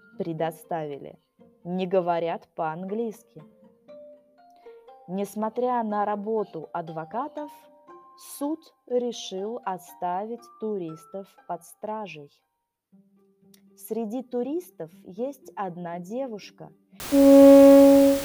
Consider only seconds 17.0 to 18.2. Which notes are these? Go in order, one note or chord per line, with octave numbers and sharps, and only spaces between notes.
C#4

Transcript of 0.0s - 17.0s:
предоставили, не говорят по-английски. Несмотря на работу адвокатов, суд решил оставить туристов под стражей. Среди туристов есть одна девушка,